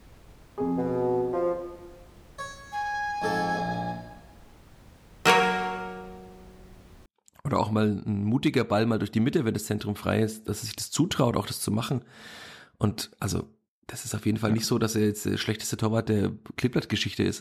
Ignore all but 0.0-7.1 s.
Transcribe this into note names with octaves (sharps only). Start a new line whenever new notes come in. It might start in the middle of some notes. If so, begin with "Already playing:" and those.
F2 G#4
B2
F3
C#5
G#5
F2 G#2 A4
A#1
F#3 A#3 A#4 C#5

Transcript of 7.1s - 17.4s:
oder auch mal ein mutiger Ball mal durch die Mitte, wenn das Zentrum frei ist, dass er sich das zutraut, auch das zu machen. Und also das ist auf jeden Fall nicht so, dass er jetzt der schlechteste Torwart der Kleeblatt-Geschichte ist.